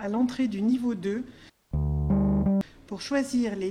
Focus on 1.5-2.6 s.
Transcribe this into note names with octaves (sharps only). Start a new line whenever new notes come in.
D2
G3
G3